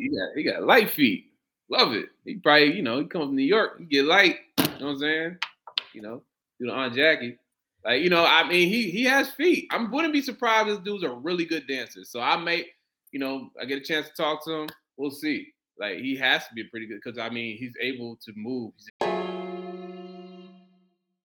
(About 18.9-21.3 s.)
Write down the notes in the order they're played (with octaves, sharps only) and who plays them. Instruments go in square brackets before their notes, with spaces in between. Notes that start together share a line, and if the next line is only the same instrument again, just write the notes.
[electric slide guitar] F#3 F4 [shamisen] A3 G#4